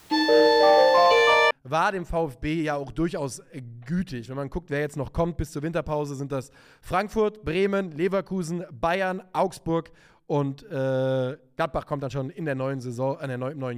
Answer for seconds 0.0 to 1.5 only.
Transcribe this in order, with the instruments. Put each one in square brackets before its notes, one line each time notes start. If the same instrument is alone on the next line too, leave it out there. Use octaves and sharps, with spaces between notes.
[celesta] D#4 [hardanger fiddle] A5
[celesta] A#4 D5
A#4
D5 G5 D6
C5
F5 C6
[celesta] A#4 [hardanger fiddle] D5
[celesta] D#5 A#5 D6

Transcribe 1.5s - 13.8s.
war dem VfB ja auch durchaus gütig. Wenn man guckt, wer jetzt noch kommt bis zur Winterpause, sind das Frankfurt, Bremen, Leverkusen, Bayern, Augsburg und äh, Gladbach kommt dann schon in der neuen Saison, in der neuen, im neuen